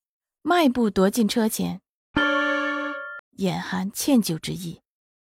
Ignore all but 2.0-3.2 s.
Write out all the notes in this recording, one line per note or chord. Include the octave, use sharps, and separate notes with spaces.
D4 C#5 D5 F6 A6 G7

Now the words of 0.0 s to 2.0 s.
迈步踱进车前。